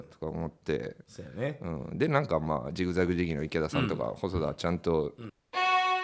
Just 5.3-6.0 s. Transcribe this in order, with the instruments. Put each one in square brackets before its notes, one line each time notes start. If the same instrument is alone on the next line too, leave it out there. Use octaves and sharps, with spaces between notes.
[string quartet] F#4